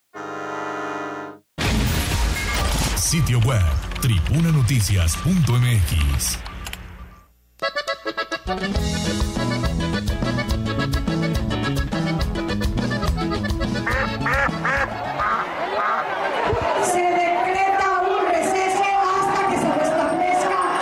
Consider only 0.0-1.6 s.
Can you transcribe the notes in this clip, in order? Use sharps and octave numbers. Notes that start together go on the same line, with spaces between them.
G2 D3 G#3 D#4 F4 B4